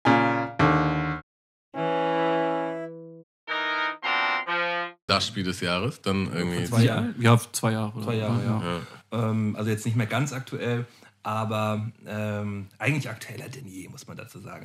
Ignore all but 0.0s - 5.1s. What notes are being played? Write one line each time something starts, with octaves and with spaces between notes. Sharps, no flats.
A#2 C#3 G#5
D#2 D3
E3 C#4 E4
E3 D#4 A#4
B2 F3 C4 D4 A#5 C6
F3